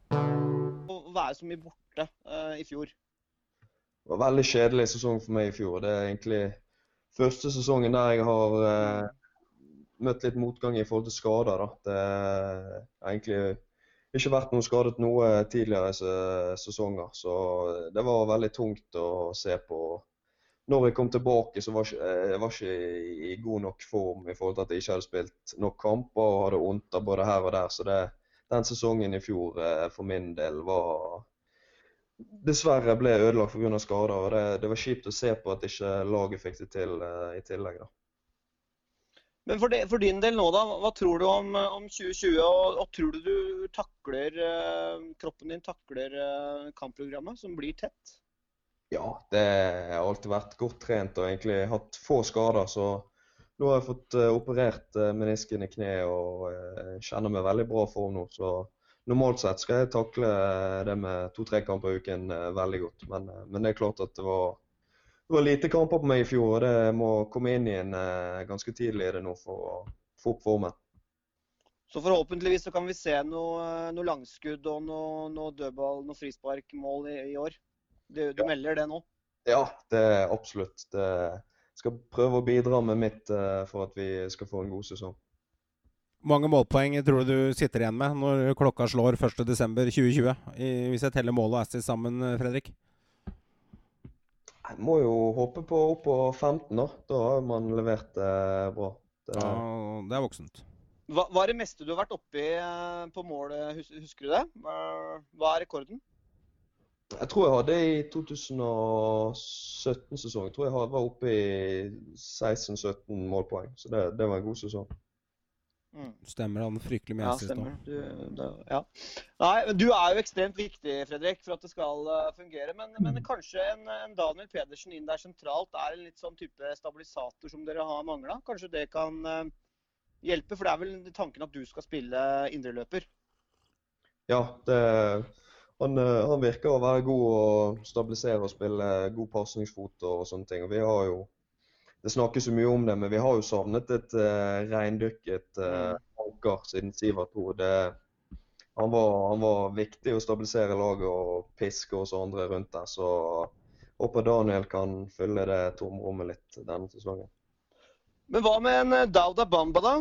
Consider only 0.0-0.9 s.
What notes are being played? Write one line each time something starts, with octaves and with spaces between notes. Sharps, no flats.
B2 D3